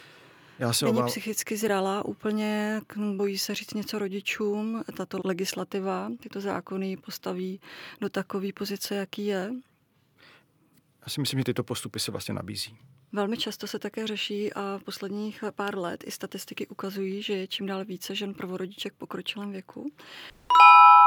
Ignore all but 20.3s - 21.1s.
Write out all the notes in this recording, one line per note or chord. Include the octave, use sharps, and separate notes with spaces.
G#5 B5 E6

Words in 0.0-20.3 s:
Já se Není psychicky zralá úplně, bojí se říct něco rodičům. Tato legislativa, tyto zákony postaví do takové pozice, jaký je. Já si myslím, že tyto postupy se vlastně nabízí. Velmi často se také řeší a v posledních pár let i statistiky ukazují, že je čím dál více žen prvorodiček v pokročilém věku.